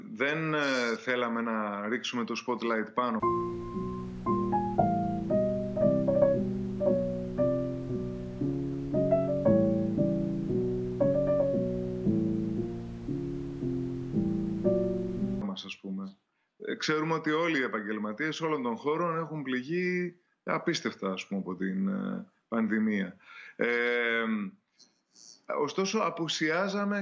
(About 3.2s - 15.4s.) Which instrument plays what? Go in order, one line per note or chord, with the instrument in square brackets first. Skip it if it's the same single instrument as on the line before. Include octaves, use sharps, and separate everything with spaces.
[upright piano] A#2 F3 C6
B2 F#3
A#2 G3 C6
G#5
A2 E3 G3 F5
B2 G3 D#5
D#5
C3 E3 G3 D5
C#5
D5
C#5
B2 G3
D5
B2 F#3 C#5
C3 F3 D5
B2
F#3
C#3 F3
C#3 F#3 D#5
E5
D5
A2 E3 G3 C#5
C#3 E3 G3 D5
B2
F#3
C#3 F#3 C#5
D5
D5
C#5
B2 F#3
A2 E3 G3
A#2 F3
C#3 F3
C3 F3
A2 E3 G3
A#2 F#3 D5
B2 G3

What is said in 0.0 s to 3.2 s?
δεν ε, θέλαμε να ρίξουμε το spotlight πάνω